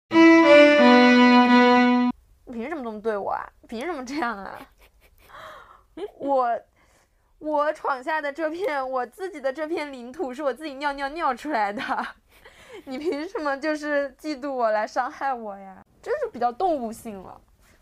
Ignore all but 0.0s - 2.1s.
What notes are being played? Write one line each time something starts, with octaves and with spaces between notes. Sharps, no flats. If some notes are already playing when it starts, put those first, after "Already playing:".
E4
D4
B3
B3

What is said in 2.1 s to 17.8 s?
你凭什么这么对我啊？凭什么这样啊？我我闯下的这片我自己的这片领土是我自己尿尿尿出来的，你凭什么就是嫉妒我来伤害我呀？这是比较动物性了。